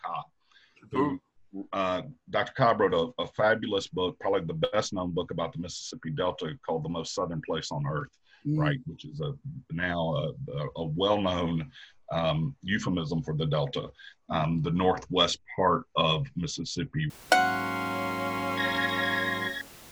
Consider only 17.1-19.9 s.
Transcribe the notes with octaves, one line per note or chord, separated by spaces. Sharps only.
G#2 F#3 A#3 C#4 F#5 C6
G#6 A#6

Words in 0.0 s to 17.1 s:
Cobb, who uh, Dr. Cobb wrote a, a, fabulous book, probably the best known book about the Mississippi Delta called The Most Southern Place on Earth, mm. right? Which is a now a, a well known um, euphemism for the Delta, um, the northwest part of Mississippi,